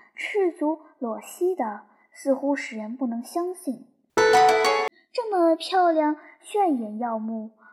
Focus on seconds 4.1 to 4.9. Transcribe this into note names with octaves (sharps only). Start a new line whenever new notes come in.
A4 B4
F#5 B5 D#6
E4
G#4 C#5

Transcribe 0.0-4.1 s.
赤足裸膝的。似乎使人不能相信，